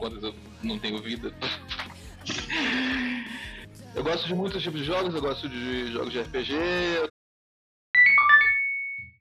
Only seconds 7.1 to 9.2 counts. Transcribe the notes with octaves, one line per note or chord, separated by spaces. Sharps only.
B6
C#7
D6
A6
C#7